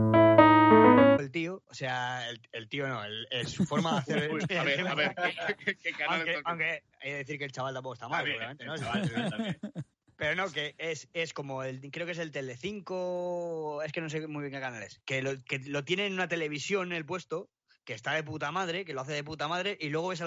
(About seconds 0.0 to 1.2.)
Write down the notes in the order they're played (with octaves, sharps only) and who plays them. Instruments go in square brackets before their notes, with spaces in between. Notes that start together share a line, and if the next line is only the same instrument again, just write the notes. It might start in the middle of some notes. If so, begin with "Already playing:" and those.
Already playing: [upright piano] A2
[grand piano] E4
D#4
A3
B3
C#4